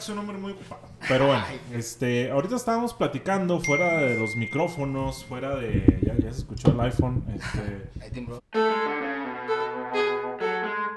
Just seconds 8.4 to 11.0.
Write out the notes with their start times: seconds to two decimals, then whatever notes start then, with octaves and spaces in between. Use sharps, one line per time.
8.54 A3 A4
8.70 G#3
8.86 D3
9.01 C#3
9.25 B2
9.48 A4
9.94 G#4
10.41 F#3 A4
10.64 G#3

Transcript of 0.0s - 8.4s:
que es un hombre muy ocupado. Pero bueno, este, ahorita estábamos platicando fuera de los micrófonos, fuera de. Ya, ya se escuchó el iPhone. Este, Ahí